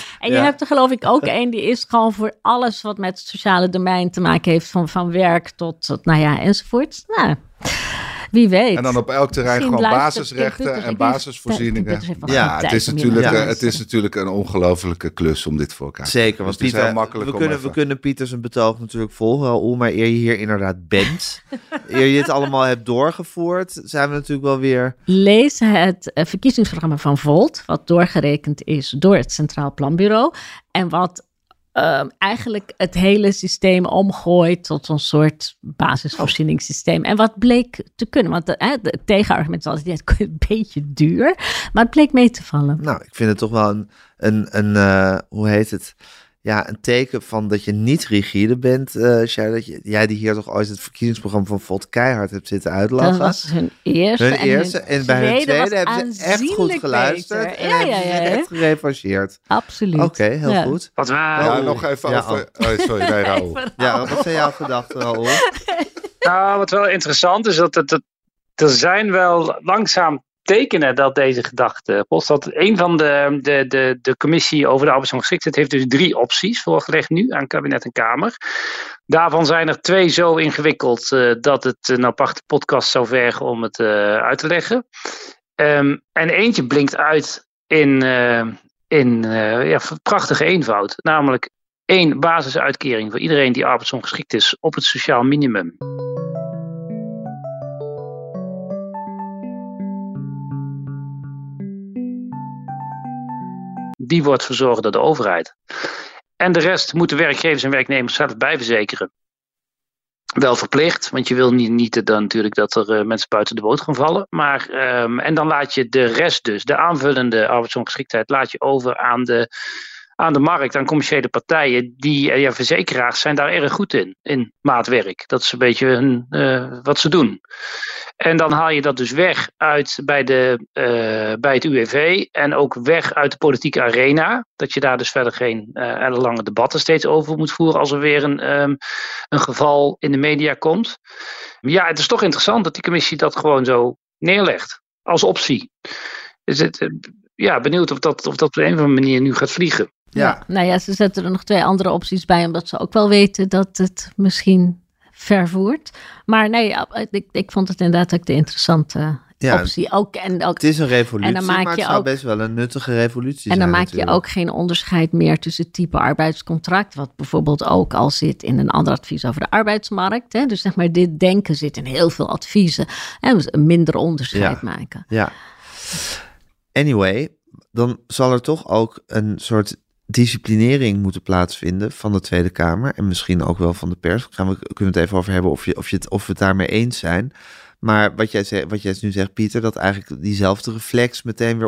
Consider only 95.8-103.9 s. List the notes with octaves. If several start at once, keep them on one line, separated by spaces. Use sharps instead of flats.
C#3 B4
B4
E3 C#5
E5
E3
A3
C#3 F#5
E5
C#3 D5
A4
C#3 B4
F#3 C#5
G3 D5
A5
G3
A5
B3
G3
C#3
C#3
C#3
C#3
G3
B3
C#3 A5
C#3 G5
A5
G5
B3 G5
A5
F#3
B3 G5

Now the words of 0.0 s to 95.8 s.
En je hebt er geloof ik ook één die is gewoon voor alles wat met het sociale domein te maken heeft, van, van werk tot, tot nou ja, enzovoort. Nou, wie weet. En dan op elk terrein Misschien gewoon basisrechten en basisvoorzieningen. Ja, het is, natuurlijk, eh, het is natuurlijk een ongelofelijke klus om dit voor elkaar te Zeker, want Dus het is Pieter, heel makkelijk we, om kunnen, even- we kunnen Pieter zijn betoog natuurlijk volgen, Raoul, maar eer je hier inderdaad bent, eer je dit allemaal hebt doorgevoerd, zijn we natuurlijk wel weer... Lees het eh, verkiezingsprogramma van Volt, wat doorgerekend is door het Centraal Planbureau. En wat ehm, eigenlijk het hele systeem omgooit tot een soort basisvoorzieningssysteem. En wat bleek te kunnen, want hè, de tegenargument het is een beetje duur, maar het bleek mee te vallen. Nou, ik vind het toch wel een, een, een eh, hoe heet het? Ja, een teken van dat je niet rigide bent, eh Sjaar, dat je, jij die hier toch ooit het verkiezingsprogramma van Volt keihard hebt zitten uitlachen. Dat was hun eerste. Hun en eerste en bij hun tweede was hebben ze echt goed geluisterd beter. en Ja, hebben ja, ze ja. echt gerevancheerd. Absoluut. Oké, heel Ja. goed. Wat waar. Ja, nog even Ja, over... Oh, sorry, nee, Raoul. Ja, wat zijn jouw gedachten, Raoul? Nou, wat wel interessant is, dat het, het- er zijn wel langzaam tekenen dat deze gedachte. Dat een van de, de, de, de commissie over de arbeidsongeschiktheid heeft dus drie opties voorgelegd nu aan kabinet en Kamer. Daarvan zijn er twee zo ingewikkeld eh, dat het een aparte podcast zou vergen om het eh, uit te leggen. Ehm, en eentje blinkt uit in, eh, in ja, prachtige eenvoud. Namelijk één basisuitkering voor iedereen die arbeidsongeschikt is op het sociaal minimum.